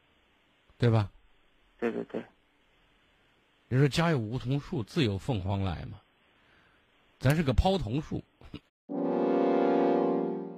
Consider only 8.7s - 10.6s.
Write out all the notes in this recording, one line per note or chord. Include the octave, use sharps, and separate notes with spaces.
F3 G3 A#3 B3 C#4